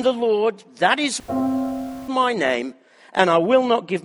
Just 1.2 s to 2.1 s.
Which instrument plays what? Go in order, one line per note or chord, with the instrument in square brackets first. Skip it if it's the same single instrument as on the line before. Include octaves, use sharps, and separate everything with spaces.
[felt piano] C4 C#5 E5 F5